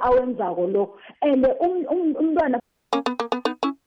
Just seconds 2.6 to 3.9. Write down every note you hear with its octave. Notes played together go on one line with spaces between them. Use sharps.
A#3 C#4
B3
A#3
B3
B3 D#4
C#4 E4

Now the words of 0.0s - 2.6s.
awenzako lo. And um- um- umntwana